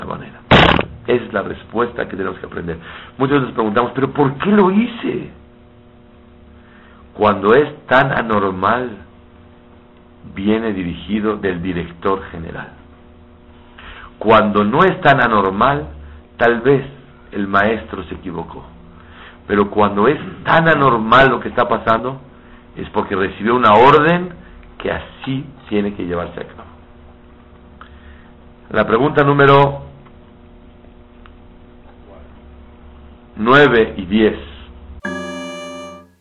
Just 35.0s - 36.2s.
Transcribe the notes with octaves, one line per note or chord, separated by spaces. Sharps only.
F2 F#3 D5 G#6